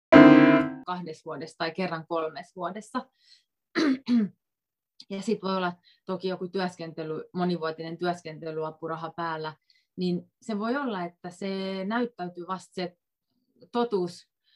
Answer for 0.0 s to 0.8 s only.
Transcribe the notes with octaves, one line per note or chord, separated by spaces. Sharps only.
D3 D#3 C4 E4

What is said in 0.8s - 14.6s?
kahdessa vuodessa tai kerran kolmessa vuodessa. ja sitten voi olla toki joku työskentely, monivuotinen työskentelyapuraha päällä, niin se voi olla, että se näyttäytyy vasta se totuus